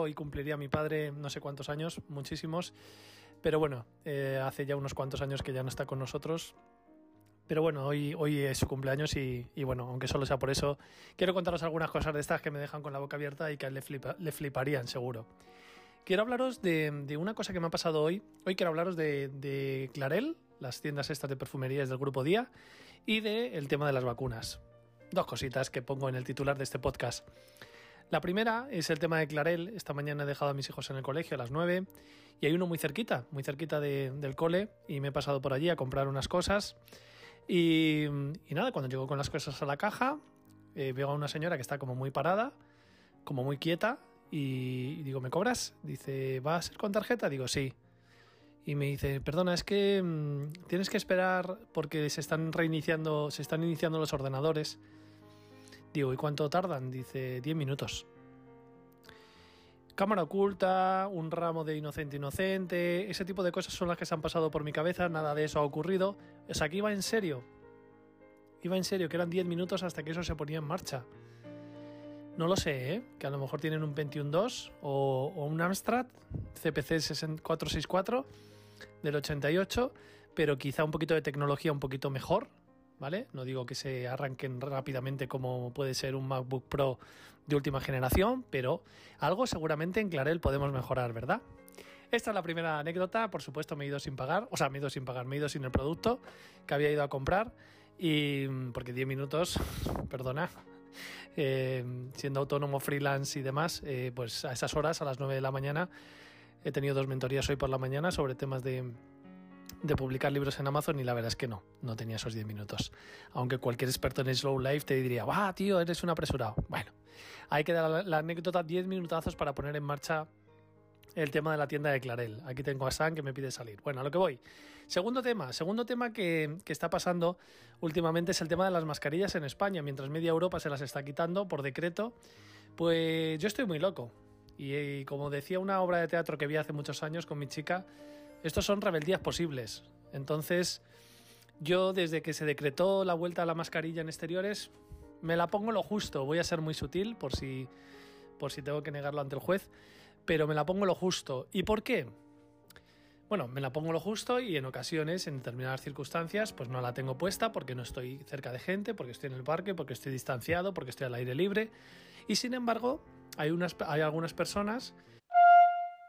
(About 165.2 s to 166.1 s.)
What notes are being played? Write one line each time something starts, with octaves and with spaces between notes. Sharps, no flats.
F5